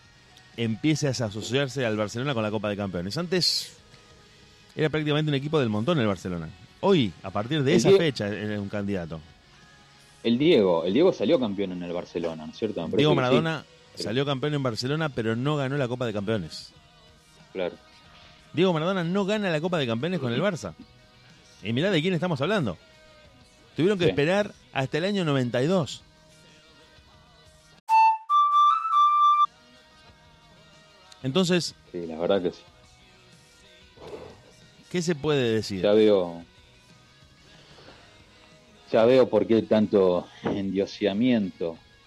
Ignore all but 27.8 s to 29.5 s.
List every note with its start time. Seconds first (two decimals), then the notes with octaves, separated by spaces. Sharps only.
27.88 A5
28.29 D6
28.50 D6
28.70 E6
28.91 D6